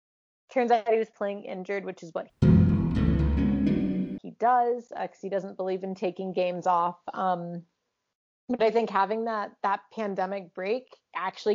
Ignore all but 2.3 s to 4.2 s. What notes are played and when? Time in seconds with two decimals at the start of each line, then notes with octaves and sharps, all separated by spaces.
2.42 F#2 E3 G#3 B3
2.69 E1
2.95 C#2 A2 E3 A3
3.19 C#2 D#3
3.37 G#3 B3 C#4
3.66 F#3 G3 B3 D4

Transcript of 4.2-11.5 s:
he does because he doesn't believe in taking games off. Um, but I think having that that pandemic break actually